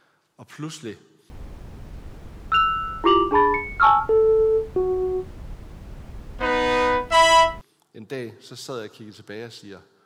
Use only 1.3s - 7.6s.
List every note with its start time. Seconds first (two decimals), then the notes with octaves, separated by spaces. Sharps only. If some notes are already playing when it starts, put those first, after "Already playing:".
2.52 E6 F#6 F7
3.04 E4 F4 G4 D6 F7 F#7
3.31 D4 G#4 A5 B5 A6
3.54 C#7
3.80 G#5 A5 C#6 E6 F6
4.09 A4
4.76 F#4
6.41 B3 D#4 B4
7.11 E4 E5 B5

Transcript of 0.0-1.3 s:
Og pludselig,